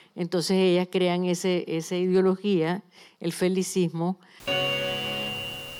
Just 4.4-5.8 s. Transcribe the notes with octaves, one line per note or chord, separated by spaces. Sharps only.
G#2 C#3 B3 F#4 C#5 F#5 F7 F#7